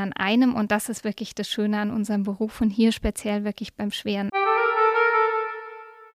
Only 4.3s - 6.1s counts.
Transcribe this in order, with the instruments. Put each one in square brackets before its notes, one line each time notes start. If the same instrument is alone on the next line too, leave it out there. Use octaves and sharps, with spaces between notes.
[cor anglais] G4
A4
A#4
A4
A#4
A4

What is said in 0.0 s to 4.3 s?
an einem. Und das ist wirklich das Schöne an unserem Beruf und hier speziell wirklich beim schweren